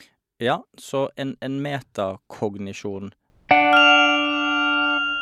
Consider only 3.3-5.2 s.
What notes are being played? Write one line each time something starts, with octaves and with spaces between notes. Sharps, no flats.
D4 F#5
F6 F7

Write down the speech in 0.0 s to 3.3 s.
Ja, så en, en metakognisjon